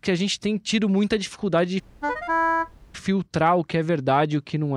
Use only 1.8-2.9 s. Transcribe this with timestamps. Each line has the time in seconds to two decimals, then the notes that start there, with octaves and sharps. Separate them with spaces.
2.03 D4
2.09 B4
2.15 D#5
2.22 F5
2.28 E4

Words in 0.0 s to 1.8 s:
que a gente tem tido muita dificuldade de